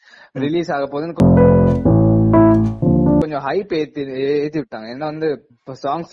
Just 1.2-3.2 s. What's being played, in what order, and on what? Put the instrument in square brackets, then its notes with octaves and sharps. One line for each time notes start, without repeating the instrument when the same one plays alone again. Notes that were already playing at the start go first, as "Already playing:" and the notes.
Already playing: [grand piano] F1 F2 C3 F3
B4
A1 A2 E3
E4
D#2 D3 F3
D4